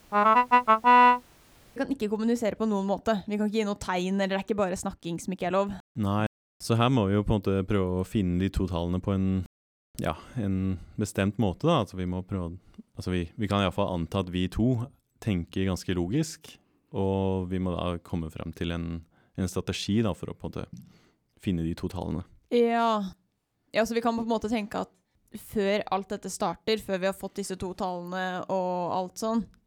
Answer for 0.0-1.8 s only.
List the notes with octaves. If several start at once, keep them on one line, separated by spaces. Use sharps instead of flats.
G#3
A3
B3
B3
A3
B3